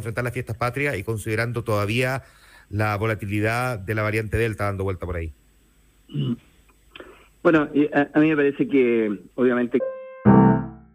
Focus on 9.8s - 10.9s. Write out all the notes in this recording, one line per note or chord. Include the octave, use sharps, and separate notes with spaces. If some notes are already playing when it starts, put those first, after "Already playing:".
Already playing: C5
C2 C3 E3 A3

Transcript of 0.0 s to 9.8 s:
enfrentar las fiestas patrias y considerando todavía la volatilidad de la variante Delta dando vuelta por ahí? Bueno, a, mí me parece que obviamente